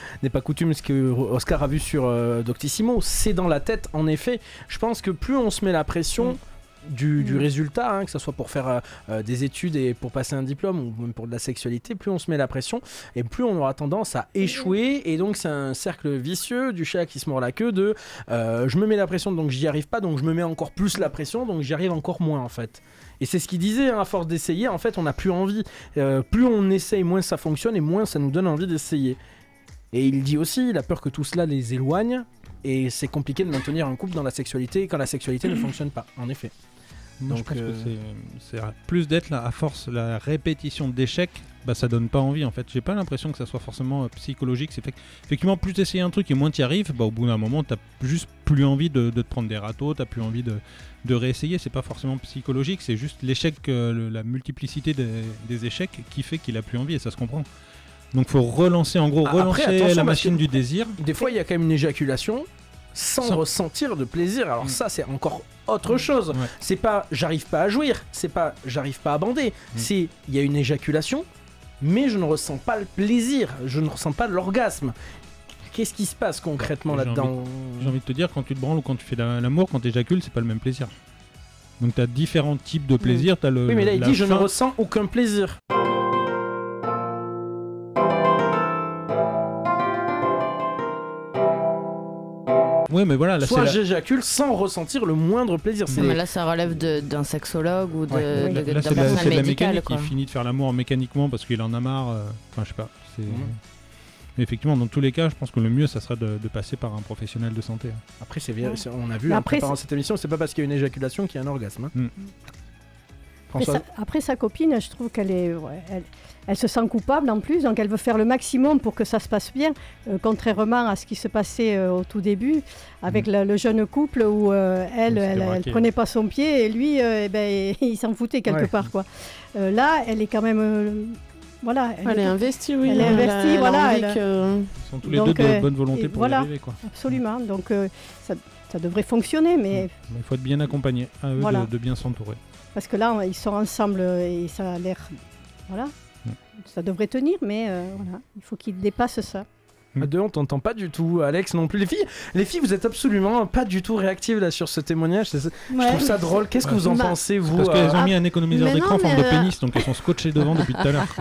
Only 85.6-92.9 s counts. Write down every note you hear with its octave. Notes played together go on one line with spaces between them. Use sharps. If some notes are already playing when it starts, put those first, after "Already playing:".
A#2 G3 C5
C5
C5
A#4
A#2 F3 A4
G2 E3 G3 C5
D5
C5
A#4
A4
A2 E3 G3
F4
G4
F4
D4
C3 E3 G3 C5
D5
C5
A#4
C3 E3 G3
C3 E3 G3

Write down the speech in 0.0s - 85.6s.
n'est pas coutume, ce que Oscar a vu sur euh, Doctissimo, c'est dans la tête, en effet. Je pense que plus on se met la pression. Du, du Mm. résultat, hein, que ce soit pour faire euh, euh, des études et pour passer un diplôme ou même pour de la sexualité, plus on se met la pression et plus on aura tendance à échouer. Et donc c'est un cercle vicieux du chat qui se mord la queue de euh, je me mets la pression donc j'y arrive pas, donc je me mets encore plus la pression donc j'y arrive encore moins en fait. Et c'est ce qu'il disait, hein, à force d'essayer, en fait on n'a plus envie. Euh, plus on essaye, moins ça fonctionne et moins ça nous donne envie d'essayer. Et il dit aussi, il a peur que tout cela les éloigne. Et c'est compliqué de maintenir un couple dans la sexualité quand la sexualité ne fonctionne pas, en effet. Moi, Donc, je pense euh, que c'est- c'est plus d'être là à force la répétition d'échecs, bah ça donne pas envie en fait. J'ai pas l'impression que ça soit forcément euh, psychologique. C'est effectivement plus t'essayes un truc et moins t'y arrives, bah au bout d'un moment t'as juste plus envie de, de te prendre des râteaux, t'as plus envie de, de réessayer. C'est pas forcément psychologique, c'est juste l'échec, euh, le- la multiplicité des, des échecs qui fait qu'il a plus envie et ça se comprend. Donc faut relancer en gros Après, relancer la machine du désir. Des fois, il y a quand même une éjaculation sans, Sans- ressentir de plaisir. Alors Mm. ça, c'est encore autre chose. Ouais. C'est pas j'arrive pas à jouir, c'est pas j'arrive pas à bander. C'est il y a une éjaculation, mais je ne ressens pas le plaisir, je ne ressens pas l'orgasme. qu'est-ce qui se passe concrètement J'ai là-dedans J'ai envie de te dire, quand tu te branles ou quand tu fais la- l'amour, quand tu éjacules, c'est pas le même plaisir. Donc tu as différents types de plaisir. T'as le, Oui, mais là, il la dit je ne ressens aucun plaisir.